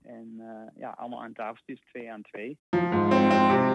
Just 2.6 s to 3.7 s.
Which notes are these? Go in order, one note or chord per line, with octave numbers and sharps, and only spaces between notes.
F3
G#2
C4
C4
C3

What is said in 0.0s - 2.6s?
En uh, ja, allemaal aan tafeltjes, twee aan twee.